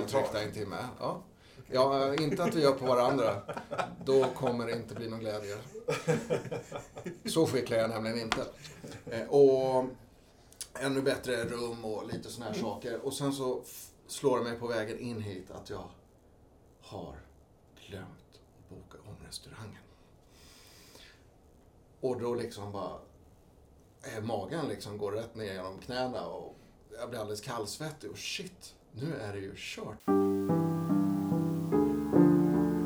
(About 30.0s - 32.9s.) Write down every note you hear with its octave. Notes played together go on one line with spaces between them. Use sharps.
G2 G4
E3
G2
E3
D2 G#4
D3 F3
D2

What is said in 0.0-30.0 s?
tilltryckta en timme. Ja. Ja, inte att vi gör på varandra. Då kommer det inte bli någon glädje. Så skicklig är jag nämligen inte. Eh, och ännu bättre rum och lite såna här saker. Och sen så slår det mig på vägen in hit att jag har glömt att boka om restaurangen. Och då liksom bara... Eh, magen liksom går rätt ner genom knäna och jag blir alldeles kallsvettig. Och shit, nu är det ju kört.